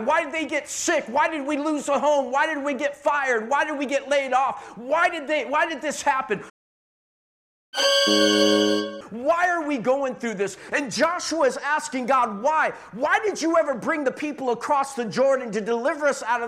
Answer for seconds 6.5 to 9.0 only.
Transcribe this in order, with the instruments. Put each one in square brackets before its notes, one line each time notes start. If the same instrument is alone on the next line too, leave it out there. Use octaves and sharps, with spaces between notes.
[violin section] C#5 F#6 G6
[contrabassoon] G#2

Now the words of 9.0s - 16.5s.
Why are we going through this? And Joshua is asking God, why? Why did you ever bring the people across the Jordan to deliver us out of